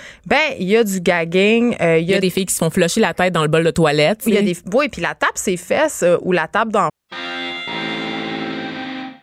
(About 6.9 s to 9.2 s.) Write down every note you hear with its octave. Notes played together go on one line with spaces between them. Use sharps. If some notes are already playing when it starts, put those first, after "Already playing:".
F3 C4 E5 F5
A1 D#2 C4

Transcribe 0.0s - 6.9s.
ben il y a du gagging, euh, il y a des filles qui se font flusher la tête dans le bol de toilette. Il y a des oui, puis la tape ses fesses euh, ou la tape d'en